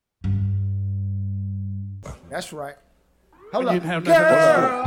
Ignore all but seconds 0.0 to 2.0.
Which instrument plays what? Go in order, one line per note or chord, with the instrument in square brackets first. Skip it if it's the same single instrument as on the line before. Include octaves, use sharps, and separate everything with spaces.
[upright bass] G2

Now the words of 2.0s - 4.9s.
show. That's right. Hold You up, didn't have nothing girl.